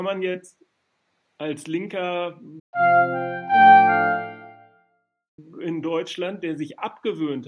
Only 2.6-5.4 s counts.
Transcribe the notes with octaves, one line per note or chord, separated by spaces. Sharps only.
C3 F3 C4 F5
G5
A2 F3 A3 D4 G5
F5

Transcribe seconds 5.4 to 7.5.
in Deutschland, der sich abgewöhnt